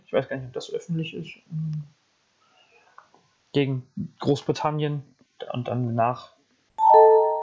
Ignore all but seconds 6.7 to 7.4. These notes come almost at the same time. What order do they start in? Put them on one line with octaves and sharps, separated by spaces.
A5 A#5 G5 D#5 A4